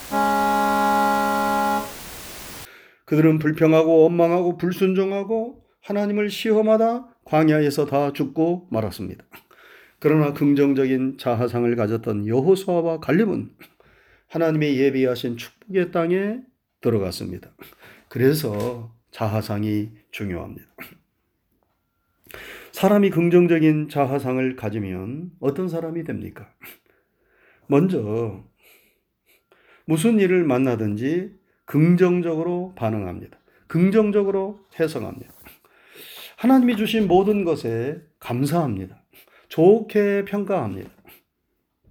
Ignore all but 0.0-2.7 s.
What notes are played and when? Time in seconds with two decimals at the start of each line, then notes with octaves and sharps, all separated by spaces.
0.12 G#3 C#4